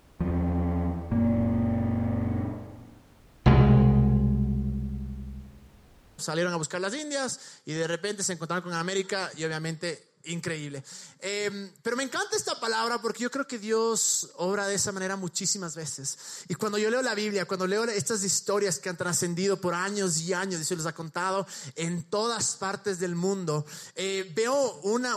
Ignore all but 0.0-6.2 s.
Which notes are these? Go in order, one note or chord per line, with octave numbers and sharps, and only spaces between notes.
E2 F3
F#1 A#2 A#3
C2 B2 G#3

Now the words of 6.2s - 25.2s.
Salieron a buscar las Indias y de repente se encontraron con América y obviamente increíble. Eh, pero me encanta esta palabra porque yo creo que Dios obra de esa manera muchísimas veces. Y cuando yo leo la Biblia, cuando leo estas historias que han trascendido por años y años y se les ha contado en todas partes del mundo, eh, veo una,